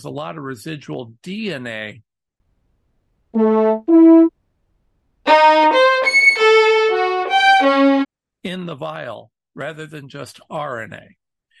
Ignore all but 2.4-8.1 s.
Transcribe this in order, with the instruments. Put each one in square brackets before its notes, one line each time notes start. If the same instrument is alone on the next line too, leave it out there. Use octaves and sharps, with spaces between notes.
[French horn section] A3
E4
[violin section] D#4
C5
C#7
A4
F#4
G5
C#4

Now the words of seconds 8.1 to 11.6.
in the vial rather than just RNA.